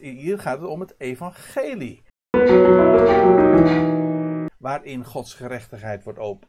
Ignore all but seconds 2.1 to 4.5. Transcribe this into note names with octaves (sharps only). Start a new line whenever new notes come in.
B3
F#3
F#3
E4
A#3
G4
F#3
D#4
E3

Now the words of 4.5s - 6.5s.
waarin Gods gerechtigheid wordt op,